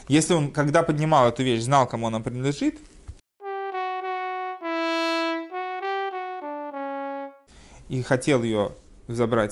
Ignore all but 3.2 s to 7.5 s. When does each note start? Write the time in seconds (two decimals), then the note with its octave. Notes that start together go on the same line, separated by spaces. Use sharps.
3.43 G4
3.72 F#4
4.02 F#4
4.62 E4
5.52 F#4
5.81 G4
6.12 F#4
6.41 D4
6.72 C#4